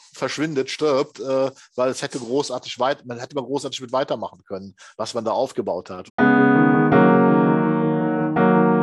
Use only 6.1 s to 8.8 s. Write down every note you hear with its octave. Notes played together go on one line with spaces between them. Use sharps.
C#3 G#3 B3
C#3
D#3
D#3
C#3 F#3 A#3
C#3
D#3
D#3
D#3
D#3
D#3
D#3
D#3 F#3 A#3
D#3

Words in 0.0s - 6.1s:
verschwindet, stirbt, äh, weil es hätte großartig weit, man hätte mal großartig mit weitermachen können, was man da aufgebaut hat.